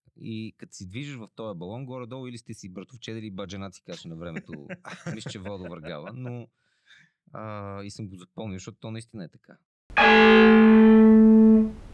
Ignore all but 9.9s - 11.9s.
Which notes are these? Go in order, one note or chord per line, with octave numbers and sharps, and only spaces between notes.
A3 G#5